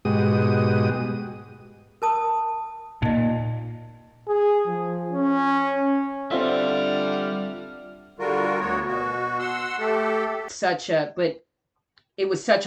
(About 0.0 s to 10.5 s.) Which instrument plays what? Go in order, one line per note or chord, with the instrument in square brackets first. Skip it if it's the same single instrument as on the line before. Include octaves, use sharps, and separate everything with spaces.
[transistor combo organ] G#2 B2 G#3 F#4 G4 D#6
[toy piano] A#4 A5 D#6
[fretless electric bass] A#2 [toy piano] D#4 D#5
[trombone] G#4
F3
C#4
[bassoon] D3 [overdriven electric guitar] G3 [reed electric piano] C4 F4 E5 [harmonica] D4 F#5 F6
[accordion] D3 G3 F4 F#4 A#4
D2 B3 F#4 C#5
B2 F#4
F#5 C6 E6
A3 G4 A4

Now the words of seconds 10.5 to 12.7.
such a but it was such